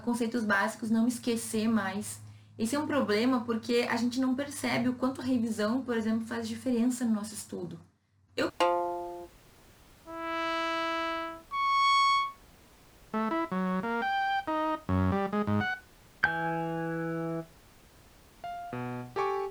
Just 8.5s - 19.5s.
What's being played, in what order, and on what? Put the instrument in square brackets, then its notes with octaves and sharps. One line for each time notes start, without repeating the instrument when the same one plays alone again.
[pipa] F3
[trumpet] E4
C#6
[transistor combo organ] A3
E4
F#3
A#3
G5
D#4
F#2
G3
G#3
G#2
F#5
[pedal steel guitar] E3 G#5 G6
[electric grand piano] F5
B2
G4 A4 G#5 C#6 D6